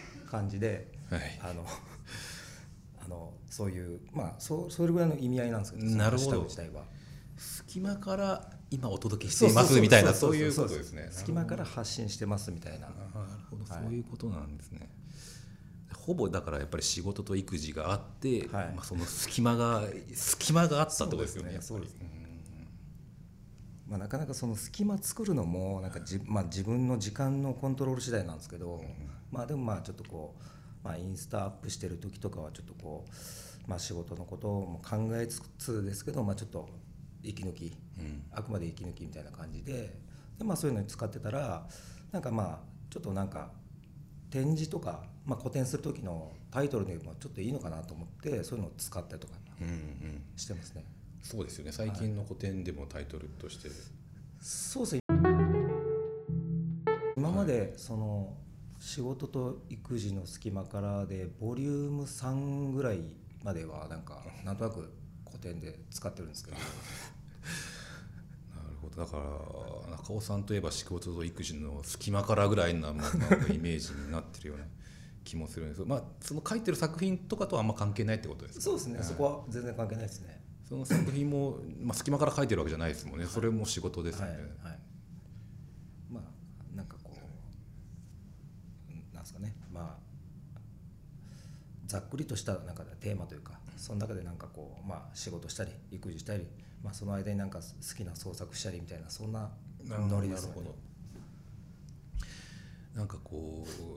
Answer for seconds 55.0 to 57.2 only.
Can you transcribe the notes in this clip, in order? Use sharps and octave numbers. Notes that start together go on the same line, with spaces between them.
F2 C#3 E3 E4
F#4
G4
G#4
A4
D2 C3 E3
A4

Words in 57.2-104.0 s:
今までその 仕事と育児の隙間からでボリューム3ぐらい まではなんかなんとなく古典で使ってるんですけど。なるほど。だから中尾さんといえば仕事と育児の隙間からぐらいなもののイメージになってるような気 気もするんですけど、まあ、その書いてる作品とかとはあんま関係ないってことですか？そうですね、はいそこは全然関係ないですね。その作品も、まあ、隙間から書いてるわけじゃないですもんね、それも仕事ですよね、はい、はい、まあなんかこううんなんですかね。まあざっくりとしたなんかテーマというかその中でなんかこうまあ仕事したり育児したり、まあ、その間になんか好きな創作したりみたいなそんなノリですよね。なんかこ